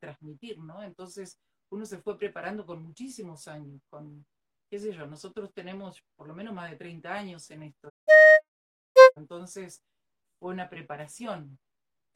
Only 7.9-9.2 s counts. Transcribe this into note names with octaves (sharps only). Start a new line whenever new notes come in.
D#5
C5